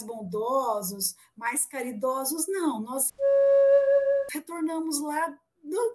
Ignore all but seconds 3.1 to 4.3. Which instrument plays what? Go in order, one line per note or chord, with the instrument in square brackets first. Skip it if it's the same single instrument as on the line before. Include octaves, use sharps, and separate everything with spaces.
[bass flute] C#5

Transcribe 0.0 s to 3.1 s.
bondosos, mais caridosos. Não, nós